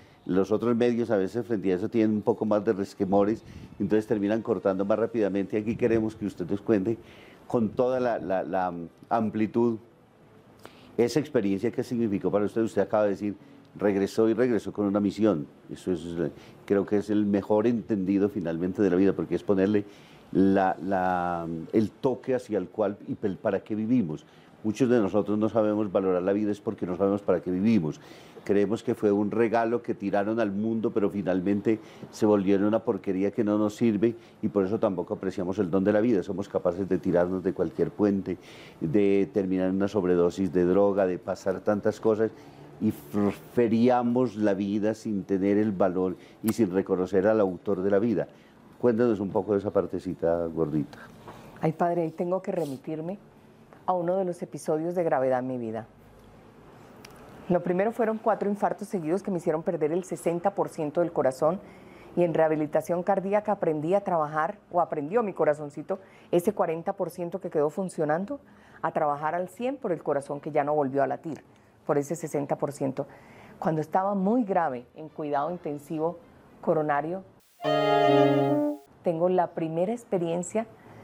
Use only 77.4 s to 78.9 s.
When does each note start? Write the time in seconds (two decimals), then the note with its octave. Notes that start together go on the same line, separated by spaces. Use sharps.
77.64 D3 G#4 D#5 F5
78.07 C#3 D4
78.48 D4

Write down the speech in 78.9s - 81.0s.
tengo la primera experiencia,